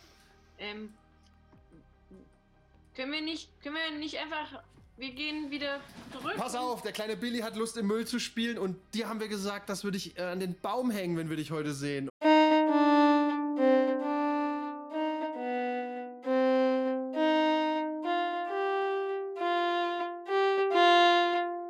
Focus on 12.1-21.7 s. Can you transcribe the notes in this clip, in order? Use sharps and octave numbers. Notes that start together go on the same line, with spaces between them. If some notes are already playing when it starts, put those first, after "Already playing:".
D#4
D4
C4
D4
D#4
B3
C4
D#4
F4
G4
F4
G4
F4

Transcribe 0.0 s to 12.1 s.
Ähm, können wir nicht, können wir nicht einfach, wir gehen wieder zurück? Pass auf, der kleine Billy hat Lust im Müll zu spielen und dir haben wir gesagt, dass wir dich äh, an den Baum hängen, wenn wir dich heute sehen.